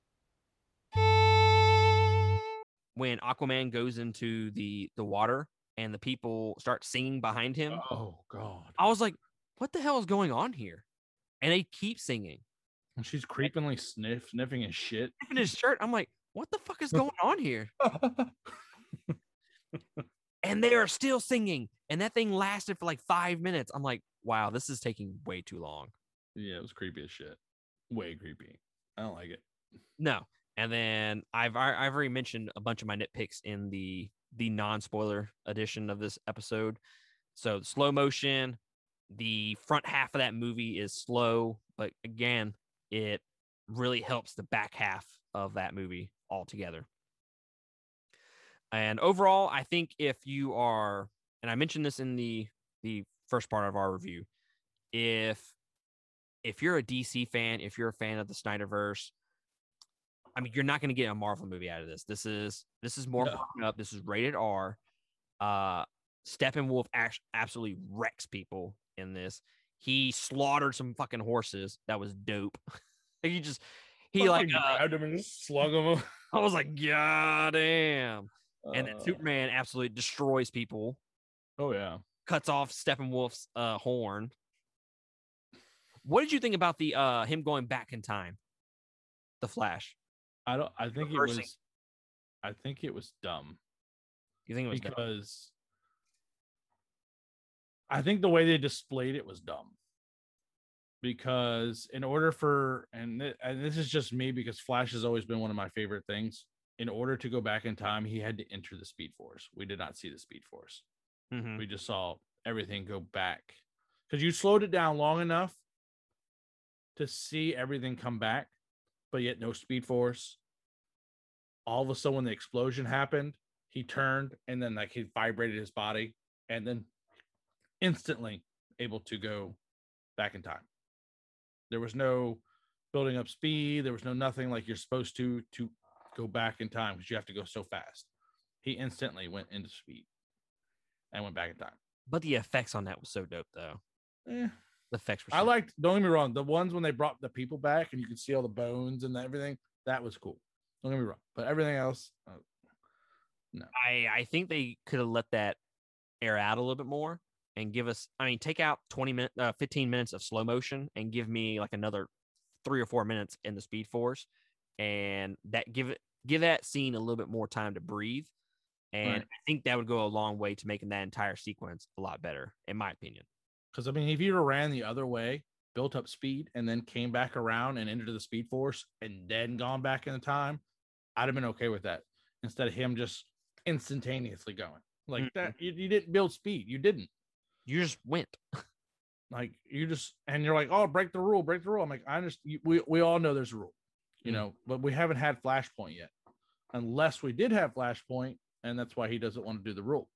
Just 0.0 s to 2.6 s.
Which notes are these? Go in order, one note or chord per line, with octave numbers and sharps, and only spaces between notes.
G2 A4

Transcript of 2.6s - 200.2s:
when Aquaman goes into the the water and the people start singing behind him. oh god. I was like, what the hell is going on here? And they keep singing. And she's creepingly sniff sniffing his shit. In his shirt, I'm like, what the fuck is going on here? And they are still singing. And that thing lasted for like five minutes. I'm like, wow, this is taking way too long. yeah, it was creepy as shit. Way creepy. I don't like it. No. And then I've I've already mentioned a bunch of my nitpicks in the the non-spoiler edition of this episode. So slow motion, the front half of that movie is slow, but again, it really helps the back half of that movie altogether. And overall, I think if you are, and I mentioned this in the the first part of our review, if if you're a DC fan, if you're a fan of the Snyderverse, I mean, you're not going to get a Marvel movie out of this. This is this is more No. up. This is rated R. Uh, Steppenwolf absolutely wrecks people in this. He slaughtered some fucking horses. That was dope. he just he like uh, grabbed him and just slung him. I was like, God damn. And then Uh, Superman absolutely destroys people, Oh yeah. Cuts off Steppenwolf's uh horn. What did you think about the uh him going back in time? The Flash. I don't. I think it was. I think it was dumb You think it was dumb? because I think the way they displayed it was dumb. Because in order for and th- and this is just me because Flash has always been one of my favorite things. In order to go back in time, he had to enter the Speed Force. We did not see the Speed Force. Mhm. We just saw everything go back because you slowed it down long enough to see everything come back, but yet no speed force. All of a sudden, when the explosion happened, he turned and then like he vibrated his body and then instantly able to go back in time. There was no building up speed. There was no nothing like you're supposed to to go back in time because you have to go so fast. He instantly went into speed and went back in time. But the effects on that was so dope, though. Eh, The effects were. I liked. Don't get me wrong. The ones when they brought the people back and you could see all the bones and everything. That was cool. Don't get me wrong. But everything else, uh, I I think they could have let that air out a little bit more and give us. I mean, take out twenty minutes, uh, fifteen minutes of slow motion, and give me like another three or four minutes in the Speed Force, and that give it give that scene a little bit more time to breathe. And Right. I think that would go a long way to making that entire sequence a lot better, in my opinion. Because I mean, if you ran the other way, built up speed, and then came back around and into the speed force, and then gone back in the time, I'd have been okay with that. Instead of him just instantaneously going like Mhm. that, you, you didn't build speed. You didn't. You just went. Like you just and you're like, oh, break the rule, break the rule. I'm like, I understand. We we all know there's a rule, you Mhm. know, but we haven't had Flashpoint yet, unless we did have Flashpoint, and that's why he doesn't want to do the rule.